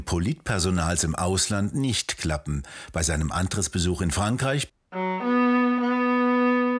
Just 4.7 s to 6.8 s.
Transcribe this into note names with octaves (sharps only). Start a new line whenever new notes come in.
F#3
B3
B3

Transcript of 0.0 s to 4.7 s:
Politpersonals im Ausland nicht klappen. Bei seinem Antrittsbesuch in Frankreich,